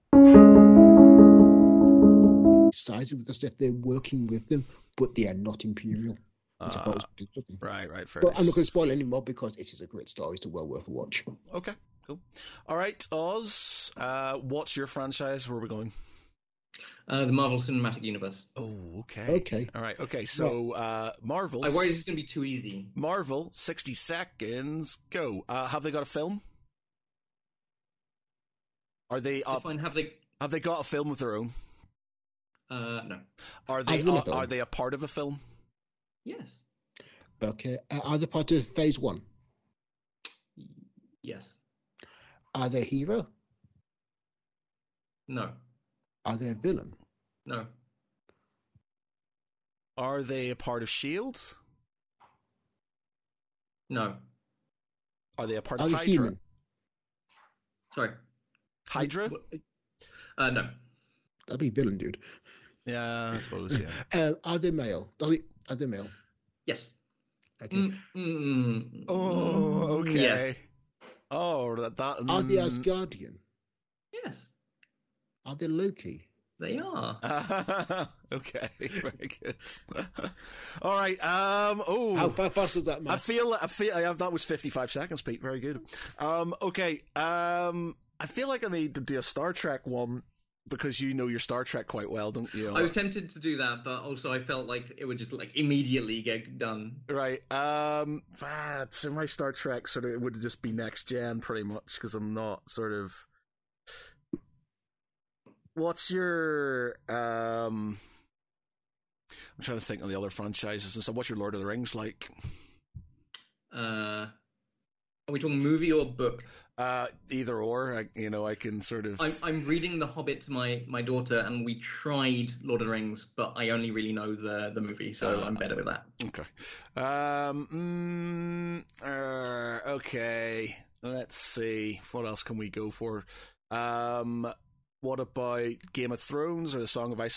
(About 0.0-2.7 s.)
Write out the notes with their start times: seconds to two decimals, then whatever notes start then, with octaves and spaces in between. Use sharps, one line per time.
0.13 C#4
0.34 G#3
0.55 G#3
0.76 E4
0.97 C#4
1.18 G#3
1.39 G#3
1.60 E4
1.81 C#4
2.02 G#3
2.23 G#3
2.45 E4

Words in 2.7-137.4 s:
sided with the Sith. They're working with them, but they are not imperial. Uh, opposed to something. right. Right. Fair. But enough. I'm not going to spoil any more because it is a great story. It's well worth a watch. Okay. Cool. All right, Oz. Uh. What's your franchise? Where are we going? Uh, the Marvel Cinematic Universe. Oh. Okay. Okay. All right. Okay. So, uh, Marvel. I worry this is going to be too easy. Marvel, 60 seconds, go. Uh, have they got a film? Are they If up, I have they? have they got a film of their own? uh, no. Are they a are, are they a part of a film? Yes. Okay. Uh, are they part of Phase One? Yes. Are they a hero? No. Are they a villain? No. Are they a part of Shield? No. Are they a part Are of they Hydra? human? Sorry. Hydra? Uh, no. That'd be villain, dude. Yeah, I suppose. Yeah. Uh, are they male? Are they, are they male? Yes. Okay. Mm, mm, mm, Oh, okay. Yes. Oh, that. that Are they mm. Asgardian? Yes. Are they Loki? They are. okay, very good. All right. Um. Oh, How fast was that, I feel. I feel. I have, that was fifty-five seconds, Pete. Very good. Um. Okay. Um. I feel like I need to do a Star Trek one because you know your Star Trek quite well, don't you? I was tempted to do that, but also I felt like it would just like immediately get done. Right. Um. Ah, so my Star Trek sort of it would just be next gen, pretty much, because I'm not sort of. What's your um? I'm trying to think of the other franchises and stuff. What's your Lord of the Rings like? Uh, are we talking movie or book? Uh, either or. I, you know, I can sort of. I'm, I'm reading The Hobbit to my, my daughter, and we tried Lord of the Rings, but I only really know the, the movie, so I'm better with that. Okay. Um. Mm, uh, okay. Let's see. What else can we go for? Um. What about Game of Thrones or the Song of Ice